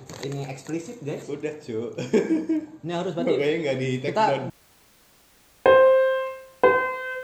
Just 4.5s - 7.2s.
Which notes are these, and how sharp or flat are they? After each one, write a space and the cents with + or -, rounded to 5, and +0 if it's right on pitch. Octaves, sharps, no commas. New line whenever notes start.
C5 +5
C5 -35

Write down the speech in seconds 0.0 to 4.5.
ini eksplisit, guys. Udah, cu. Ini harus berarti Kayaknya nggak di kita down, Cu.